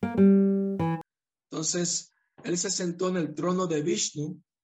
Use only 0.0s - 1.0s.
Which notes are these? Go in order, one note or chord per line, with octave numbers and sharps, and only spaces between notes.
A#3
G3
E3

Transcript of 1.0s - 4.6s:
Entonces, él se sentó en el trono de Vishnu,